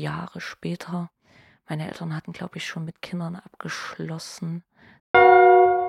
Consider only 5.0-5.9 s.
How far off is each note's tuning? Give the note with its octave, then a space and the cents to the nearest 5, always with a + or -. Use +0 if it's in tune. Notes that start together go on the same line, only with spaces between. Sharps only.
F#4 +0 B4 -35 F5 +30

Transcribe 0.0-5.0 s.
Jahre später, meine Eltern hatten, glaube ich, schon mit Kindern abgeschlossen,